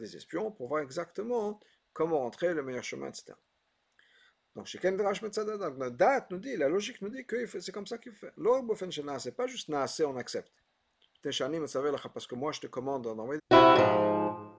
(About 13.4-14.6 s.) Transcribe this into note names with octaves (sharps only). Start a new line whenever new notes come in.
C3 E4 F#4
G#2 F3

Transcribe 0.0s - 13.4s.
des espions, pour voir exactement comment rentrer, le meilleur chemin, etc. Donc, la date nous dit, la logique nous dit que c'est comme ça qu'il fait. c'est pas juste Naase, on accepte. Parce que moi je te commande d'envoyer